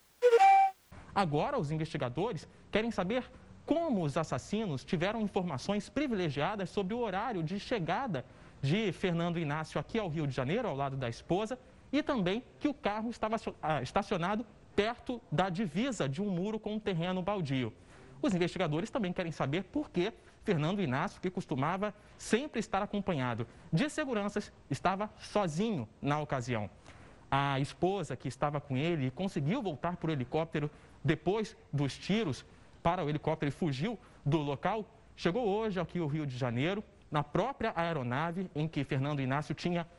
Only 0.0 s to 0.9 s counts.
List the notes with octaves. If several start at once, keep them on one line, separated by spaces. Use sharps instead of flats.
B4
A#4
G5